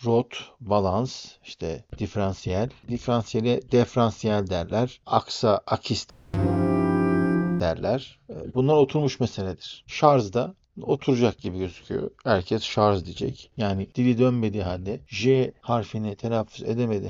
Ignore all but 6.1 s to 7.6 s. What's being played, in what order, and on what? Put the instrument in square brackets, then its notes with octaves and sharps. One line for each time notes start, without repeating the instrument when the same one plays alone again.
[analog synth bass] G2 [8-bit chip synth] E3 C#4 D#4 [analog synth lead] F3 [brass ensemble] E4 G4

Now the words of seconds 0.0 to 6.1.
rot, balans, işte diferansiyel. Diferansiyele diferansiyel derler. Aksa, akis